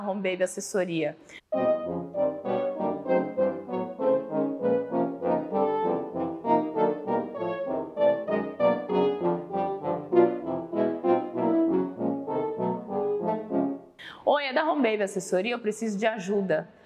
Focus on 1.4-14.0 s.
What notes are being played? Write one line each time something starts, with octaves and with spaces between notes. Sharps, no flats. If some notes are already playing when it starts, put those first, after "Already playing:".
E2 B2 G3 C4 D#5
F2 C#3 F3
G2 D#3 G3 C4 D5
B2 G3 B3 D4 C#5
F#2 D3 G3 A#3 D#4
C#3 F#3 A3 C4 D#4 C5
G2 E3 G3 C4 C5
A2 F#3 B3 C#5
C#3 E3 A3 C4 C5
D#3 G#3 C#4
A#2 F3 G#3 C#4 B4
C3 F3 A#3 C#4
F2 C#3 F3 A#3 D#4 B4
G2 D3 G3 C4 A4
F2 C#3 E3 G3 B3
F2 C3 E3
C3 F3 A#3 D#4
D#3 F#3 A#3 D4 A4
E2 B2 G3 A#3 D#4 A#4
A2 F3 A3 C#5
E2 C3 D#3
C3 E3 A3 D5
F#2 D#3 G#3 D#5
E2 B2 F#3 A#3 D4 D5
F#2 C#3 F#3 B3 D4 G#4
F2 D3 F3
F2 D3 G3 G4
G2 D3 F3
B2 F#3 B3 D4 F4
F2 C3 E3 E4
E2 B2 G#3 E4
B2 G3 C4 D#4 F4
B2 F#3 A#3 D4 E4
E2 C#3 F#3
A#2 F3 G#3 C#4
E2 C3 D#3 A4
B2 F#3 A3
G2 D3 G3 B3 G#4
G#2 F3 A3
C3 F3 G#3 C#4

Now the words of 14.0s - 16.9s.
Oi, é da Home Baby Assessoria, eu preciso de ajuda.